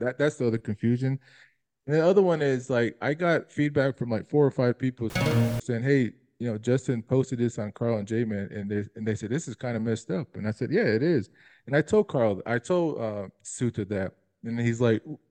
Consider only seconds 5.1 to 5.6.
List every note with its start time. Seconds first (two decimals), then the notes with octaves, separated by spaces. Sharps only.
5.15 F#3
5.21 C#3
5.26 D#3
5.31 A#2